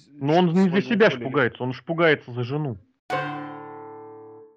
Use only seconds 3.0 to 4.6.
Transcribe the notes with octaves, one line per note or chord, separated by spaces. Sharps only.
A2 D3 C5 F#5